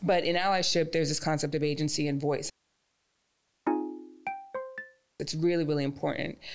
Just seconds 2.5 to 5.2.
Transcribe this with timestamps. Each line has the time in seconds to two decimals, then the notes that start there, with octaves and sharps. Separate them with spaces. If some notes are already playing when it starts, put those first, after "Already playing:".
3.67 C4 D#4 F4 G#4 G#5
4.27 G5 D7
4.55 C5 C6
4.78 A6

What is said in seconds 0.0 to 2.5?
But in allyship, there's this concept of agency and voice.